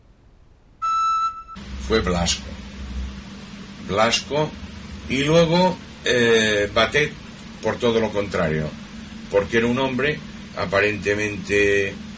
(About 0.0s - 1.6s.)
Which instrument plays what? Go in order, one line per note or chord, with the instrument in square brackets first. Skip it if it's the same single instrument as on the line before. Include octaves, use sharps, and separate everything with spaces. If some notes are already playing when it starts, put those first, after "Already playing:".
[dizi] E6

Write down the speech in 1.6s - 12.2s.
fue Blasco. Blasco y luego eh, Batet por todo lo contrario, porque era un hombre aparentemente